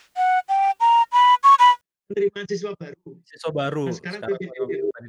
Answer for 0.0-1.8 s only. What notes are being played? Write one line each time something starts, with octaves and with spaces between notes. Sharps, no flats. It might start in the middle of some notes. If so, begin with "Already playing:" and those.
F#5
G5
A#5
B5
C#6
B5